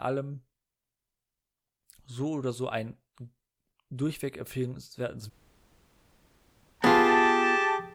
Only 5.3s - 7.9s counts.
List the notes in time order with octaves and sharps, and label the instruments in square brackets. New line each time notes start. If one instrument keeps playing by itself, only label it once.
[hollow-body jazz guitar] B3 F4 [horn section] G4 A5 [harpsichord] G#4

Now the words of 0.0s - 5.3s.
allem so oder so ein durchweg empfehlenswertes